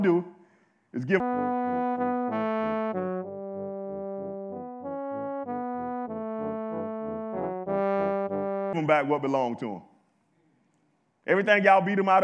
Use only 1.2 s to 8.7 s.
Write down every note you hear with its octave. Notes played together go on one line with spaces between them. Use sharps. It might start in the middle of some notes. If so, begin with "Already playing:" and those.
Already playing: B3
G2 D3
F#2 E3
G2 E3 B3
A2 E3 A3
E2 D3
G2 D3 F#3
G2 D3 G3
G2 D3
E2 D3
F#2 C#3 E3
F#2 E3 B3
F#2 E3 C#4
A2 E3
G2 D3 B3
E2 B2
E2 C#3 E3 A3
F#2 D3
G2 E3
E2 D3
E2 C#3 E3 F#3
E2 C#3 E3 G3
F#2 E3
G2 D3 G3